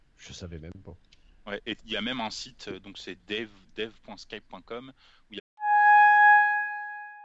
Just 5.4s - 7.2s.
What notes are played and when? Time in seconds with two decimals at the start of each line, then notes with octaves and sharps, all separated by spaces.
5.60 G#5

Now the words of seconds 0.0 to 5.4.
Je savais même pas. Ouais, et il y a même un site, donc c'est dev, dev.skype.com, où il y